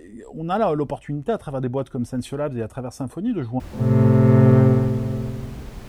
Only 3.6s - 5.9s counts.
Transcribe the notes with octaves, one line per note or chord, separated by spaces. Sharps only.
A2 C3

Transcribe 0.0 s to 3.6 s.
on a l'opportunité à travers des boîtes comme Sensiolabs et à travers Symfony de jouer